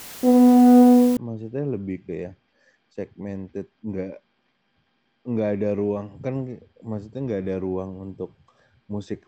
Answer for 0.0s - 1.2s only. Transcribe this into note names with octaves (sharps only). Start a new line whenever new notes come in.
B3